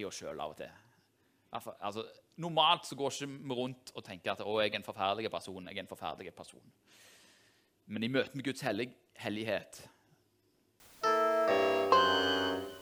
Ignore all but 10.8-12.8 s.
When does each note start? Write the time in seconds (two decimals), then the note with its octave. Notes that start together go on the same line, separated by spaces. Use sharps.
11.04 A#3 E4 A4 E5
11.48 G2 C#5
11.92 F#2 C5 F#6 G6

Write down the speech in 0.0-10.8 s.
oss sjøl av og til. Altså, normalt så går ikke vi rundt og tenker at å, jeg er en forferdelig person. jeg er en forferdelig person. Men i møte med Guds hellig, hellighet